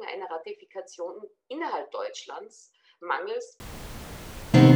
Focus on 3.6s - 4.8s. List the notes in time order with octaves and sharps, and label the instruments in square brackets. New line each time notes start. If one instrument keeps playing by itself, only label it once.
[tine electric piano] C3 D#4 [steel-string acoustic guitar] D#3 B3 C4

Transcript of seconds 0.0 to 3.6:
einer Ratifikation innerhalb Deutschlands mangels